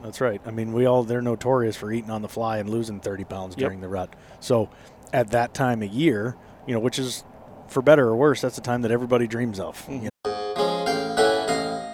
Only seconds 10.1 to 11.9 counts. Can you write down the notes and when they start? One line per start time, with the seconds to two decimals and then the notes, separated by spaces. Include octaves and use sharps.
10.25 G#2
10.56 F3 G#3 C#4
10.86 A1 F5 G5
11.17 A2 E3 A3 C#4 E5 F#5
11.48 A1 D#5 F5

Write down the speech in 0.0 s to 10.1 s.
That's right. I mean, we all they're notorious for eating on the fly and losing 30 pounds Yep. during the rut. So at that time of year, you know, which is for better or worse, that's the time that everybody dreams of, you Mhm.